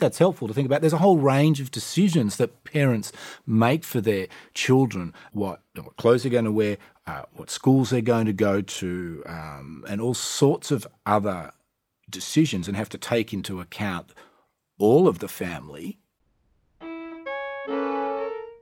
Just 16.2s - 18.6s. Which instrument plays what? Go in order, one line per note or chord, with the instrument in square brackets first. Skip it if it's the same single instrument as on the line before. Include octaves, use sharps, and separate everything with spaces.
[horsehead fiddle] E4
[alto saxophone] C#5 [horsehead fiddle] G#5
[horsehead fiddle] A#3 B4 [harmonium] C#4 [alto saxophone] A4
[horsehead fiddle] A#4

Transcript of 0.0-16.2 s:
that's helpful to think about. There's a whole range of decisions that parents make for their children what, what clothes they're going to wear, uh, what schools they're going to go to, um, and all sorts of other decisions, and have to take into account all of the family